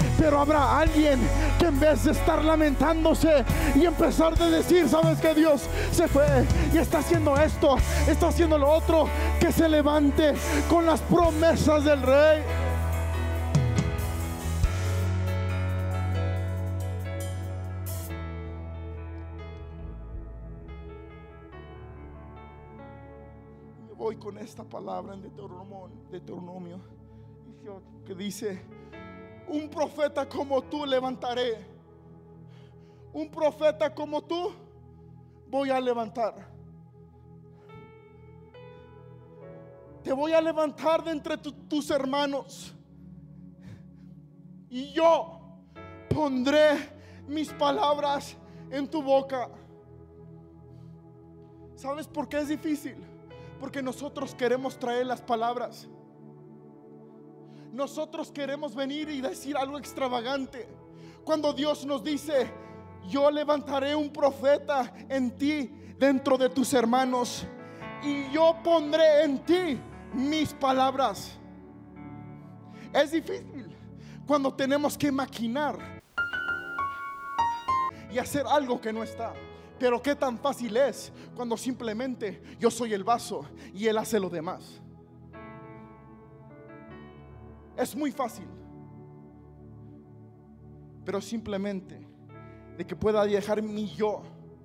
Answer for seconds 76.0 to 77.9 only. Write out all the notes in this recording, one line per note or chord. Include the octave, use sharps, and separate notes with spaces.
F6
F#6
F6
C#6
A#5
C6